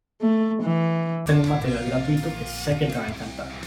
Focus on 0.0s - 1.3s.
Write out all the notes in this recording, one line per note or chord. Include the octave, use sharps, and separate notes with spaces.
A3
E3